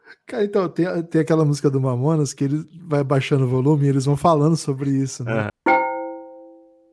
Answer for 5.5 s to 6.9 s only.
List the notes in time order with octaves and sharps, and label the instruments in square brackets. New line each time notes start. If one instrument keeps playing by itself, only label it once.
[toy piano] E4 C5 G5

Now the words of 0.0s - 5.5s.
Cara, então, tem, tem aquela música do Mamonas que ele vai baixando o volume e eles vão falando sobre isso, né?